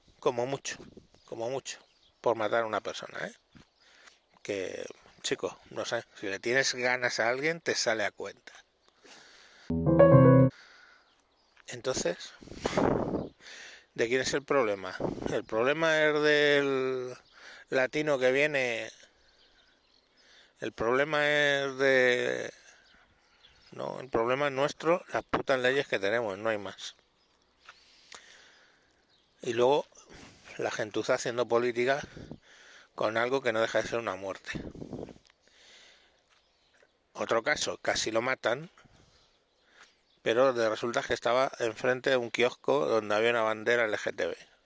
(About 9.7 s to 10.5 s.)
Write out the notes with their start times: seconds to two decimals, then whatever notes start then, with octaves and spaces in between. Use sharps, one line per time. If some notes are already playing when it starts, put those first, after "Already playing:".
Already playing: E2
9.86 E3 C5
9.99 C#5
10.12 C3 C5
10.25 B4